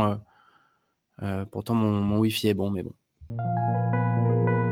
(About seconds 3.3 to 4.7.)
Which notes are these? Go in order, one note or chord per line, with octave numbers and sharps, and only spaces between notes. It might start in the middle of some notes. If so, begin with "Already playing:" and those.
Already playing: A#2
F5
F3
G#5
A#2
B4
B3 B4
A#2
A#4
G#4
F3
B4